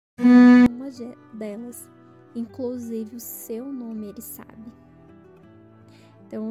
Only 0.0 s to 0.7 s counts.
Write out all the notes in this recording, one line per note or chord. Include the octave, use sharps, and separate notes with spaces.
B3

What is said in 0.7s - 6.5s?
uma delas, inclusive o seu nome ele sabe. Então,